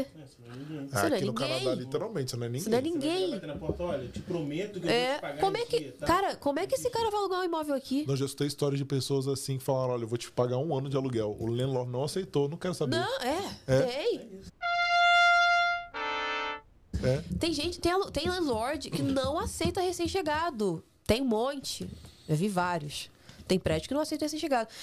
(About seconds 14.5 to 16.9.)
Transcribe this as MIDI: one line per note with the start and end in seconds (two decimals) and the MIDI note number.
14.63 15.86 77
15.94 16.54 60
15.94 16.54 62
15.94 16.54 63
15.94 16.54 69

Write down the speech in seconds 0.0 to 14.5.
É, você não é ninguém. Ah, não é aqui no ninguém. Canadá, literalmente, você não é ninguém. Você não é Você vai ninguém. na porta, olha, te prometo que eu vou te É, pagar como é que, dia, tá? cara, como é que esse cara vai alugar um imóvel aqui? Nós já escutei histórias de pessoas assim que falaram: olha, eu vou te pagar um ano de aluguel. O landlord não aceitou, não quero saber. Não, é, É? tem.